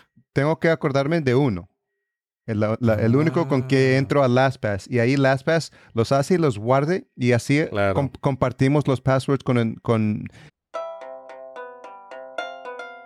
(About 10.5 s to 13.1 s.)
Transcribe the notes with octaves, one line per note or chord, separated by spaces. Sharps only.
G3 E5
C3
C3
B3
G3
C3
C3 F5
B3
F5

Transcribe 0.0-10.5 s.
tengo que acordarme de uno. El, único con que ah. entro a LastPass. Y ahí LastPass los hace y los guarde. Y así compartimos los passwords con, con